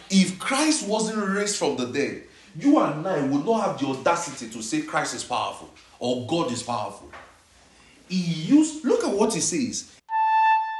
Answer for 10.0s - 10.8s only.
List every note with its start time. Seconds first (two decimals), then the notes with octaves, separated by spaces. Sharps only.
10.12 A5